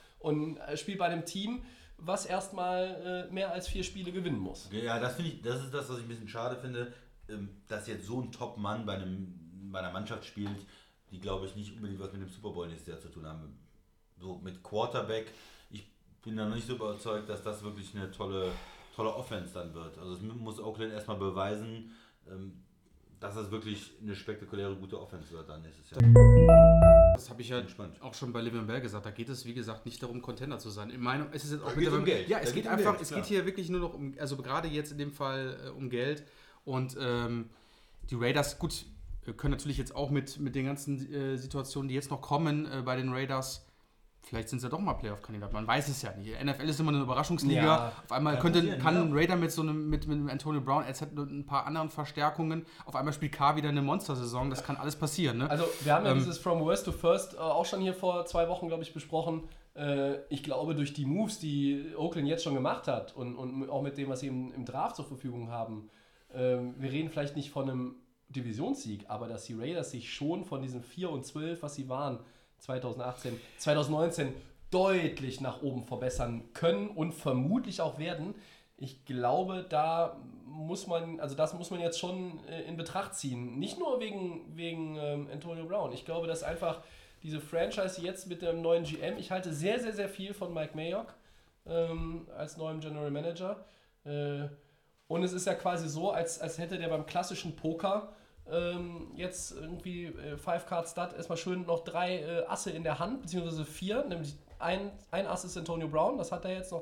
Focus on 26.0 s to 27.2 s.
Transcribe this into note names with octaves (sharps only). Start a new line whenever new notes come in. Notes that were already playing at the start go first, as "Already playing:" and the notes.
Already playing: A#2
A1 B4
E3
E5
A1
F2 E5